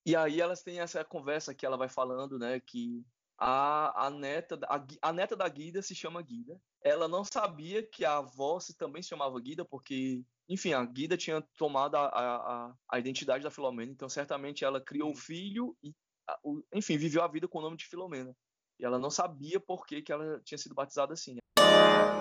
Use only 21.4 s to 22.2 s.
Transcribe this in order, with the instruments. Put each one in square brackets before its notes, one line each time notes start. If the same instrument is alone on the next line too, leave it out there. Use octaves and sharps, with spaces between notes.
[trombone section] D#2 F3 G#3 [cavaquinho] D5 [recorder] D#5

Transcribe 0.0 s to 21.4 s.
E aí elas têm essa conversa que ela vai falando, né, que a, a, neta, a, a neta da Guida se chama Guida. Ela não sabia que a avó se também se chamava Guida, porque, enfim, a Guida tinha tomado a, a, a identidade da Filomena, então certamente ela criou o filho e enfim, viveu a vida com o nome de Filomena. E ela não sabia por que, que ela tinha sido batizada assim.